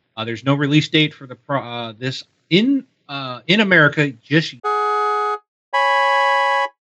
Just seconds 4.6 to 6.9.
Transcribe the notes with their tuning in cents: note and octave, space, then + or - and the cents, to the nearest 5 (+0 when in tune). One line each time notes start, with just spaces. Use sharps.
G#4 +15 F#5 +0
C#5 -10 G#5 +0 B5 +0